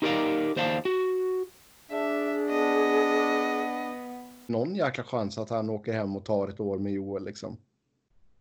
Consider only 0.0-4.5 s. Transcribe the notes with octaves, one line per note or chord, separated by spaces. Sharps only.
D#4 G4 A#4 C#5 D5 F5
D#2 C5 D5 F5 A5
F#4
D4 G#4 E5
B3 D#5